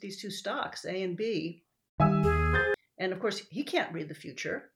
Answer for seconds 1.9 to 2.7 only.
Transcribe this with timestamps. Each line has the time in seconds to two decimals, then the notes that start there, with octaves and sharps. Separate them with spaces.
2.00 D#3 G3 E5 G#5 E6
2.23 D#2 G#4
2.53 C5 G6 A6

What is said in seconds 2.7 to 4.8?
and of course he can't read the future.